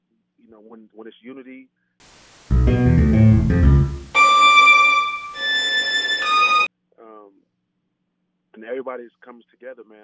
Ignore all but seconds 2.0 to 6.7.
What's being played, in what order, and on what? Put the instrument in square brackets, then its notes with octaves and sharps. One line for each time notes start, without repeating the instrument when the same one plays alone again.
[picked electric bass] B1
B2
E2
D2
A2
E1
F2
C#2
[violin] D6
A6
D#6